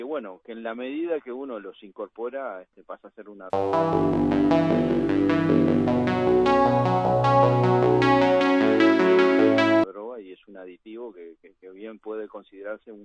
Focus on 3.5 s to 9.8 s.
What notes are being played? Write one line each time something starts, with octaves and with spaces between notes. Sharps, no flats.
G2
E3
G1
G1
G2
E3
G1
G1
G2
E3
G1
G1
B2
F#3
B1
C#4
B2
F#3
B1
C#4
B2
F#3
B1
C#4
F#3
C#4
A2
E4
F#3
C#4
A2
E4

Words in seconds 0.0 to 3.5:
bueno, que en la medida que uno los incorpora este, pasa a ser una